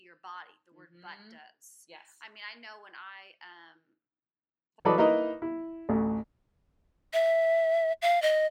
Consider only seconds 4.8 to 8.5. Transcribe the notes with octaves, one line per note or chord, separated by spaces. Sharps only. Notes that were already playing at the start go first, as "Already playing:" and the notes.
E3 F#3 A4 B4 D5 D#5
A#3 D#4 E4 B4 D#5 A#5
E4
A1 D2
E5
F5
D#5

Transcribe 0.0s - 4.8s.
your body. The word "but" Mhm. does. yes, I mean, I know when I um it's